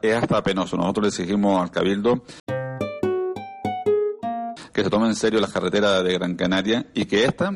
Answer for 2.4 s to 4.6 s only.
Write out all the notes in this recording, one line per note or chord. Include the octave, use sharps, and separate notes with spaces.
C3
D5
F#4
G5
F#5
G#4
A#3